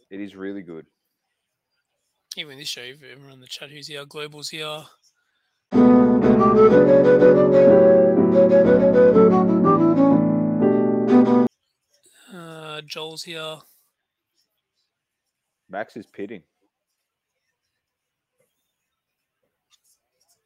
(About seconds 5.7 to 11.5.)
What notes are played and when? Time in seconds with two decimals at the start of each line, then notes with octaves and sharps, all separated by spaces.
5.72 C#2 B2 A3 B3
6.21 C#2 B2 A3 B3
6.38 G4
6.55 A4
6.70 C#3 F#3 B3 D4 B4
6.86 C#5
7.03 B4
7.18 C#3 F#3 B3 D4 B4
7.35 D5
7.51 C#5
7.67 A2 F#3 B3 E4 G4
8.16 A2 F#3 B3 E4 G4
8.33 C#5
8.49 C#5
8.64 B1 A2 F#3 C#4 B4
8.79 C#5
8.92 B4
9.13 B1 A2 F#3 C#4 A4
9.30 F#4
9.46 E4
9.62 A2 E3 B3 D4 G4
9.78 E4
9.95 C#4
10.11 A2 E3 B3 D4
10.59 B2 A3 D4 G4
11.08 B2 A3 B3 D4 G4
11.24 B3